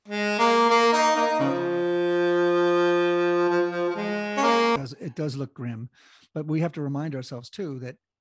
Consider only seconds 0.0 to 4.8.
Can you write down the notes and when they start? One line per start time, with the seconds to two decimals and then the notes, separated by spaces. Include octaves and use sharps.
0.08 G#3
0.39 A#3
0.70 A#3
0.93 D#4
1.16 A#3 D#4
1.40 C#3 F3
3.49 F3
3.69 F3
3.89 F3
3.96 G#3
4.37 C#4
4.42 A#3